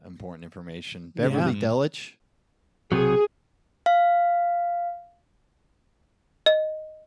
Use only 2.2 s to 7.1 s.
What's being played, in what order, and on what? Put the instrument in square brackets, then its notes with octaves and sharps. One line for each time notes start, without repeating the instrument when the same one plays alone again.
[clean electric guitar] B1 C3 F#3 [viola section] G#4
[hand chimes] F5
[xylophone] D#5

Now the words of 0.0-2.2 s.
important information. Beverly Yeah. Delich.